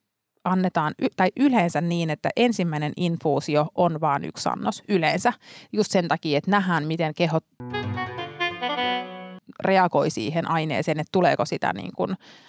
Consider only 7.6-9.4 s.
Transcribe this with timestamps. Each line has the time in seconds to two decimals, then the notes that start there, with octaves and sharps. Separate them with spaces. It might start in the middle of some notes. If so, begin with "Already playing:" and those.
Already playing: B2
7.70 F#2 G#4
7.83 G#2
7.94 A#2 F#4
8.06 B2
8.18 D3 F4
8.40 F4
8.51 F3
8.62 B3
8.69 D4
8.76 B3
8.83 F#3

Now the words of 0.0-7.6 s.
annetaan, tai yleensä niin, että ensimmäinen infuusio on vain yksi annos yleensä, just sen takia, että nähdään, miten keho